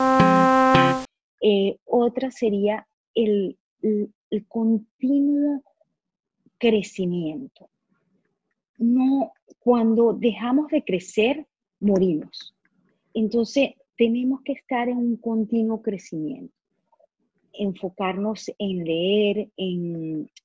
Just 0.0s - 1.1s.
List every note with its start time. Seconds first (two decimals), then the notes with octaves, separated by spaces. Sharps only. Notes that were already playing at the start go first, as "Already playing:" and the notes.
Already playing: C4
0.19 F3 G#3
0.74 C#3 F3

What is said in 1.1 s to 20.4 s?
Eh, otra sería el, el, continuo crecimiento. No, cuando dejamos de crecer, morimos. Entonces, tenemos que estar en un continuo crecimiento, enfocarnos en leer, en,